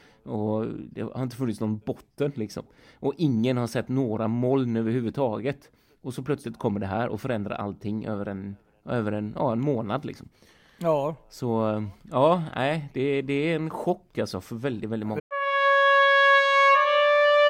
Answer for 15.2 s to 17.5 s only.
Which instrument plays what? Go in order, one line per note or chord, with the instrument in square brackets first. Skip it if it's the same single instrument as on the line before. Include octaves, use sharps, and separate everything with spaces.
[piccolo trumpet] C#5
D5